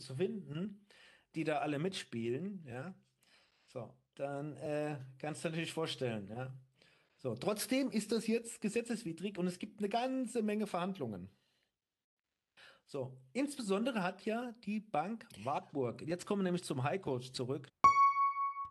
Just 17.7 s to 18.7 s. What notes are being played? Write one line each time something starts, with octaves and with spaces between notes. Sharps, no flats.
C#6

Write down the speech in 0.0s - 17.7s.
zu finden, die da alle mitspielen, ja, so, dann äh, kannst du natürlich vorstellen, ja. So, trotzdem ist das jetzt gesetzeswidrig und es gibt eine ganze Menge Verhandlungen. So, insbesondere hat ja die Bank Wartburg, jetzt kommen wir nämlich zum High Coach zurück.